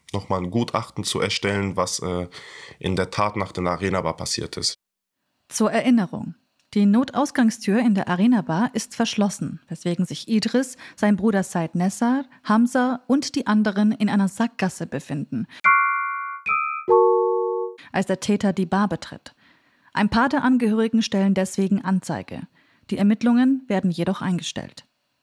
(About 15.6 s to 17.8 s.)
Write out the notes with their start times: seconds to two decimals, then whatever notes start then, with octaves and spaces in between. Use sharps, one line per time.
15.64 C#6 D6 F6 F#6 C7 D7
16.46 D#6 E6 D7 D#7
16.88 F#4 A#4 A5 C#6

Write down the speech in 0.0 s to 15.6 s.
nochmal ein Gutachten zu erstellen, was äh, in der Tat nach der Arena Bar passiert ist. Zur Erinnerung. Die Notausgangstür in der Arena Bar ist verschlossen, weswegen sich Idris, sein Bruder Said Nessar, Hamza und die anderen in einer Sackgasse befinden,